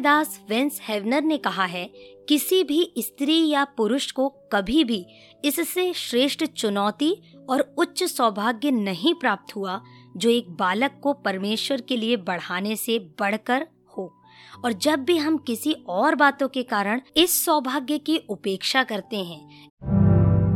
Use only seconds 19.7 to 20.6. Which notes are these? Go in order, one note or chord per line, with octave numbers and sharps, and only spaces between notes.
G1 C#2 A#2 E3 G3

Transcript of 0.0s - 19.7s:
दास वेंस हेवनर ने कहा है, किसी भी स्त्री या पुरुष को कभी भी इससे श्रेष्ठ चुनौती और उच्च सौभाग्य नहीं प्राप्त हुआ जो एक बालक को परमेश्वर के लिए बढ़ाने से बढ़कर हो। और जब भी हम किसी और बातों के कारण इस सौभाग्य की उपेक्षा करते हैं